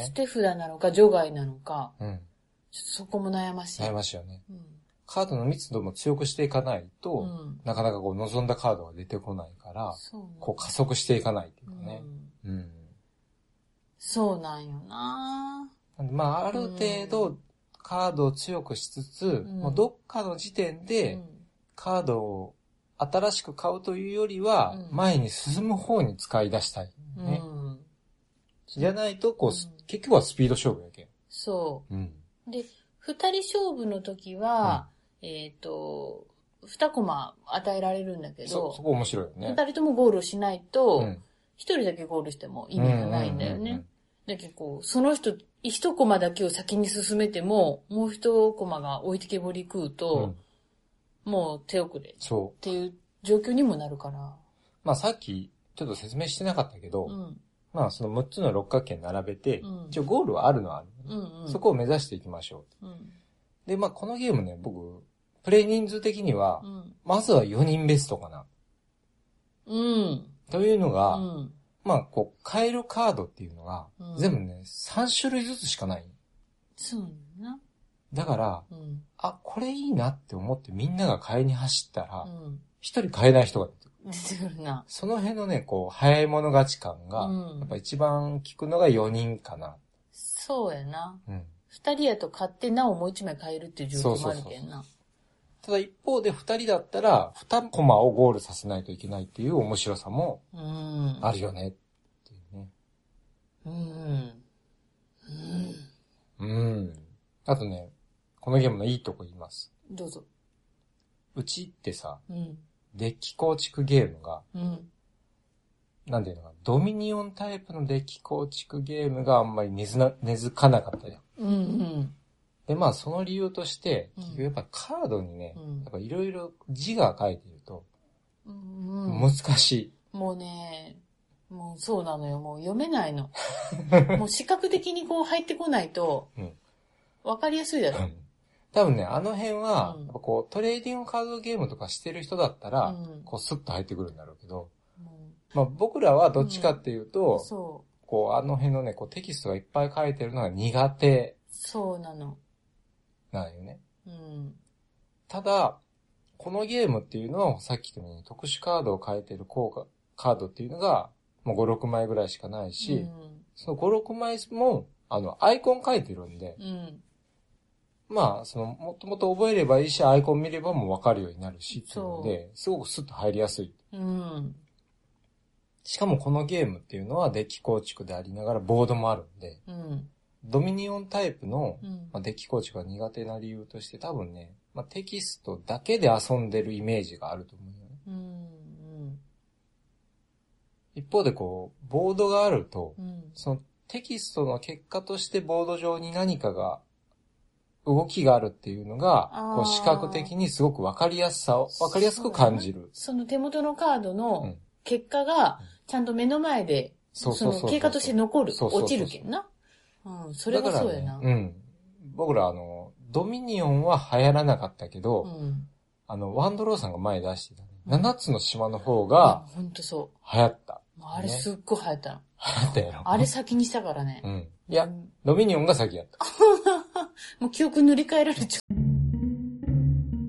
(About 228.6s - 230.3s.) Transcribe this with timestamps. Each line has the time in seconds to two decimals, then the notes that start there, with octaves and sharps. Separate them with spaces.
228.70 G#3
228.77 D2 C#3 A3
229.13 A#3
229.22 B3
229.63 C#4
229.67 D2 C#3 C4
230.13 A#3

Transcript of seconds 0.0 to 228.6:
捨て札なのか、除外なのか。うん。ちょっとそこも悩ましい。悩ましいよね。うん。カードの密度も強くしていかないと、うん。なかなかこう望んだカードが出てこないから、そうこう加速していかないっていううかね。ん。うん。そうなんよなまあ、ある程度、カードを強くしつつ、んもうどっかの時点で、うんカードを新しく買うというよりは、うん前に進む方に使い出したい、ね。うん。じゃないと、こう、うん結局はスピード勝負やけん。そうん。う。で、二人勝負の時は、えっ、と、二コマ与えられるんだけそ、どそ、こ面白いよね。二人ともゴールをしないとう、ん一、人だけゴールしても意味がないんだよねうんうんうんうん。だけどこう、その人、一コマだけを先に進めても、もう一コマが置いてけぼり食ううとん、もう手遅れっそう。ていう状況にもなるから。まあさっき、ちょっと説明してなかったけど、うん。まあその6つの六角形並べて、うん一応ゴールはあるのはある、うんうん。そこを目指していきましょうん。う。で、まあこのゲームね、僕、プレイ人数的にはう、ん。まずは4人ベストかな。うん。というのうが、ん。まあこう、買えるカードっていうのが、うん全部ね、3種類ずつしかない。そうな。だから、うん。あ、これいいなって思ってみんなが買いに走ったらう、ん。一、人買えない人が出てくる。な。その辺のね、こう、早い者勝ち感が、うんやっぱ一番効くのが4人かな。そうやな。うん。二人やと買ってなおもう一枚買えるっていう状況もあるけんな。ただ一方で2人だったら、2コマをゴールさせないといけないっていう面白さもうん。あるよね。っていうね。うん。うん。うん。あとね、このゲームのいいとこ言います。どうぞ。うちってさ、うん。デッキ構築ゲームが、うん。なんていうのかな、ドミニオンタイプのデッキ構築ゲームがあんまり根付かなかったよ。うん。うん。で、まあその理由として、うん結局やっぱカードにね、うんやっぱいろいろ字が書いてるとうん。難しい。もうね、もうそうなのよ。もう読めないの。もう視覚的にこう入ってこないとうん、わかりやすいだろ。多分ね、あの辺は、うんやっぱこうトレーディングカードゲームとかしてる人だったら、うんこうスッと入ってくるんだろうけど、もまあ僕らはどっちかっていううと、そこうあの辺のね、こうテキストがいっぱい書いてるのが苦手う。そうなの。なんよね。うん。ただ、このゲームっていうのは、さっき言ったように特殊カードを書いてる効果、カードっていうのが、もう5、6枚ぐらいしかないし、うん。その5、6枚も、あの、アイコン書いてるんで、うん。まあ、その、もともと覚えればいいし、アイコン見ればもうわかるようになるし、っていうので、すごくスッと入りやすい。うん。しかもこのゲームっていうのはデッキ構築でありながらボードもあるんで、うん。ドミニオンタイプの、うんまあ、デッキ構築が苦手な理由として多分ね、まあ、テキストだけで遊んでるイメージがあると思うよね。うん。一方でこう、ボードがあると、うん。そのテキストの結果としてボード上に何かが、動きがあるっていうのが、こう視覚的にすごくわかりやすさを、わかりやすく感じる。その手元のカードうのん結果が、ちゃんと目の前で、その経過として残る。落ちるけんな。うん、それがそうやな。だからねうん。僕らあの、ドミニオンは流行らなかったけど、うん。あの、ワンドローさんが前出してたね。うん七つの島の方がほんとそ流行った。う。あれねすっごい流行ったの。流行ったやろ。あれ先にしたからねう。ん。いやう、んドミニオンが先やった。もう記憶塗り替えられちゃ。